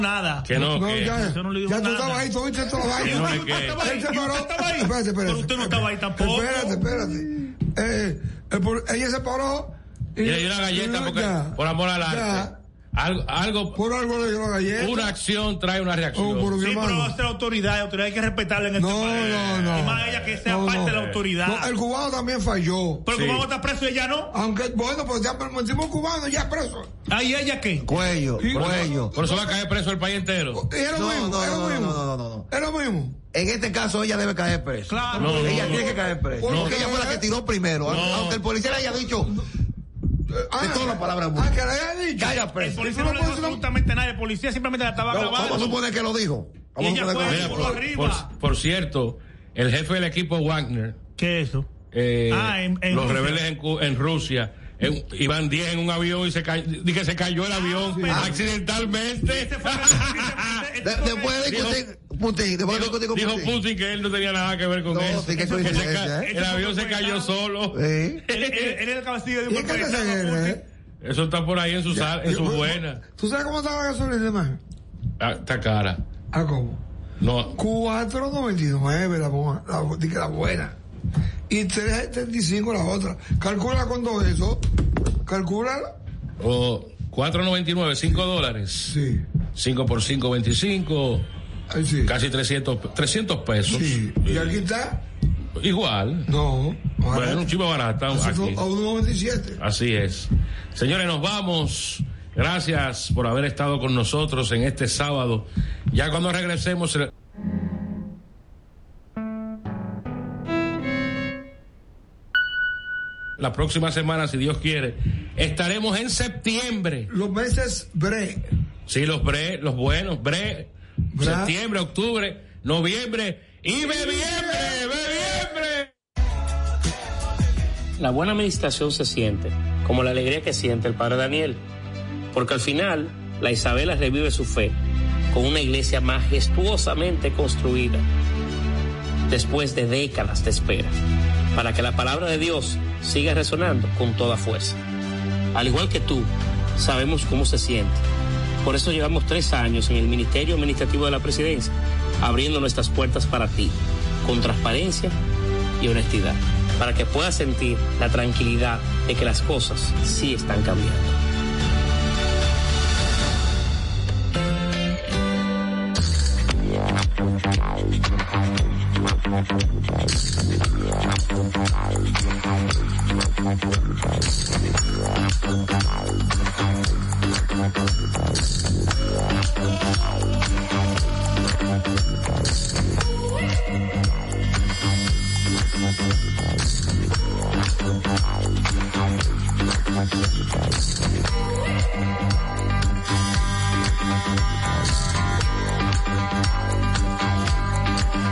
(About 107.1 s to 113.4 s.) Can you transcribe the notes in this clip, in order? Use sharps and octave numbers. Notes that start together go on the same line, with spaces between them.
F2 E3 F3 G3 G#3
A3
G#2 B2 F#3
D1 G1 B3
E4
C4 C#5
F#6